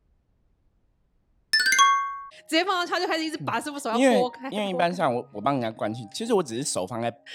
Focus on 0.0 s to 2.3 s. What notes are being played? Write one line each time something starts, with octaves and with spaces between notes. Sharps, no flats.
A6
F#6
G6
C7
C#6